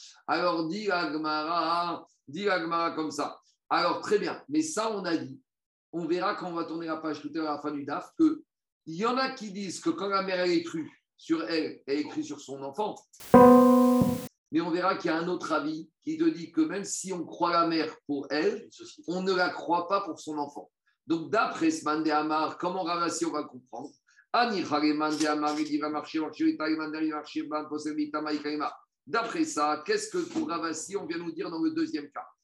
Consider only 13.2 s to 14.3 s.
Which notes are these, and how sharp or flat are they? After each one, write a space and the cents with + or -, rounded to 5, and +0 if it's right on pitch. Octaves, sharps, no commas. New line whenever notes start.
B3 +0 C5 -5